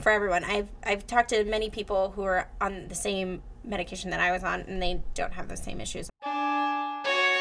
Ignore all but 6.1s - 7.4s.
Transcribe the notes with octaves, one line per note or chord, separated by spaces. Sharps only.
D4 G#5
F#4 C#5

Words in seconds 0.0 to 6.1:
for everyone. I've I've talked to many people who are on the same medication that I was on, and they don't have the same issues.